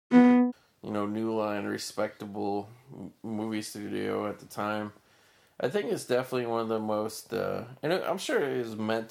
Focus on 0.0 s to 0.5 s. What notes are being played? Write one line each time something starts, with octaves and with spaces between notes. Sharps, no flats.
B3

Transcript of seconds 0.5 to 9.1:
you know New Line respectable movie studio at the time I think it's definitely one of the most, uh, and I'm sure it is meant